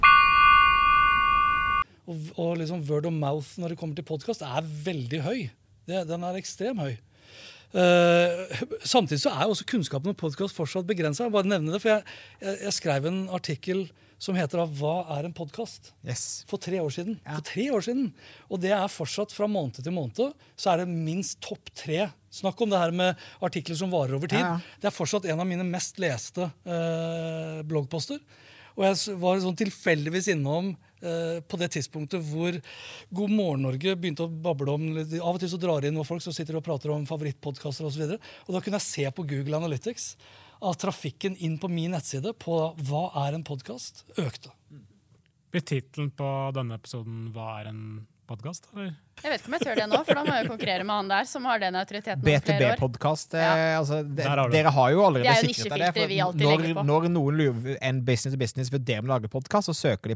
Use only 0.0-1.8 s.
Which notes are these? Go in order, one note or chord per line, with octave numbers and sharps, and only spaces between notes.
C#6 D6 F#6 C7 F7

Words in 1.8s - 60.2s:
Og, og liksom word of mouth når det kommer til podkast, er veldig høy. Det, den er ekstremt høy. Eh, samtidig så er jo også kunnskapen om podkast fortsatt begrensa. Jeg, bare nevne det, for jeg, jeg, jeg skrev en artikkel som heter da 'Hva er en podkast?' Yes. for tre år siden. Ja. For tre år siden. Og det er fortsatt fra måned til måned. Så er det minst topp tre. Snakk om det her med artikler som varer over tid. Ja. Det er fortsatt en av mine mest leste eh, bloggposter. Og jeg var sånn tilfeldigvis innom på det tidspunktet hvor God morgen Norge begynte å bable om Av og til så drar inn noen folk som sitter og prater om favorittpodkaster osv. Og, så og da kunne jeg se på Google Analytics at trafikken inn på min nettside på hva er en podkast, økte. Blir tittelen på denne episoden 'Hva er en podkast'? eller? Jeg vet ikke om jeg tør det nå, for da må jeg jo konkurrere med han der, som har den autoriteten. B2B-podkast. Ja. Eh, altså, de, Der har du. dere har jo allerede Det er jo sikret deg det. når, på. når noen lurer en business to business vurderer med å lage podkast, så søker de